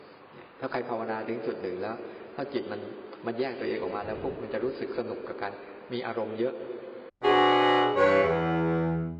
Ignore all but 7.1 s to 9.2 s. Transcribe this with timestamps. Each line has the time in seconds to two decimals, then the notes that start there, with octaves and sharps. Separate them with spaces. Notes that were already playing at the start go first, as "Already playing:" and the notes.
7.23 B2 C4 D4 F#4 G#4
7.96 G2 E3 B4 C#5
8.22 E2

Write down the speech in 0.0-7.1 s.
ถ้าใครภาวนาถึงจุดหนึ่งแล้วถ้าจิตมันมันแยกตัวเองออกมาแล้วปุ๊บมันจะรู้สึกสนุกกับการมีอารมณ์เยอะ